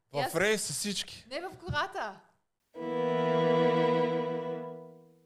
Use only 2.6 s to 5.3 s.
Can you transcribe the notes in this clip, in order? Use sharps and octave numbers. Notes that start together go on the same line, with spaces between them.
E3 A#3 B3 E4